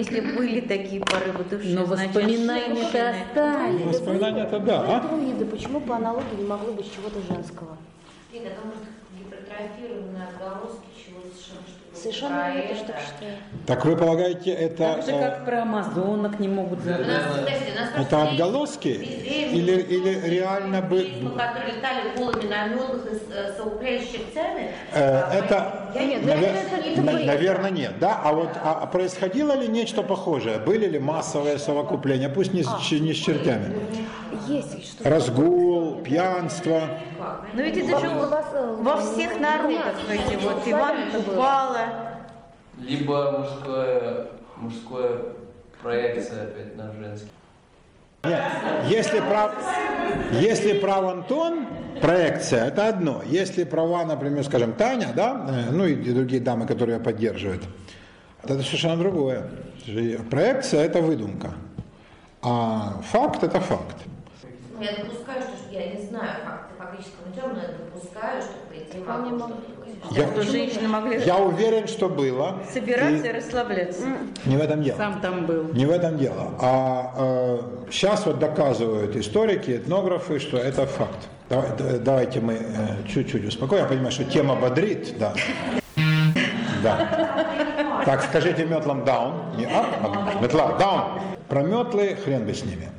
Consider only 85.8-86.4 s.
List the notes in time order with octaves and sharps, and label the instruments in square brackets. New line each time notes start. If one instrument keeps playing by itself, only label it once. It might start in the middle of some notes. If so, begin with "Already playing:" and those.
[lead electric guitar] D#3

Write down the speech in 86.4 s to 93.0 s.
да. Так, скажите метлам даун. Не ап, а метла даун. Про метлы хрен бы с ними.